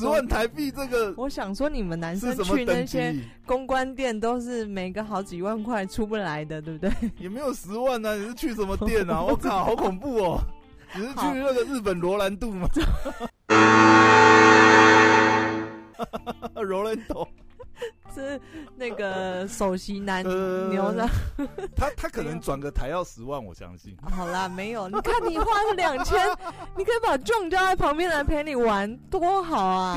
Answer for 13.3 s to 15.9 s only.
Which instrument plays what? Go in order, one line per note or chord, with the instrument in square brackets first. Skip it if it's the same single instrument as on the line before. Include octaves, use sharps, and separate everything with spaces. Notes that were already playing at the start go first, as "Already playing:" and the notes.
[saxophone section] E2 A2